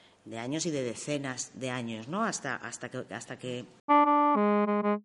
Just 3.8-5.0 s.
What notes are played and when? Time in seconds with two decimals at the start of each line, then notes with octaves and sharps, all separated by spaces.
3.89 D4
4.05 D4
4.36 G#3
4.66 G#3
4.83 G#3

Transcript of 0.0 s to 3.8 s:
de años y de decenas de años, ¿no? Hasta, hasta, que, hasta que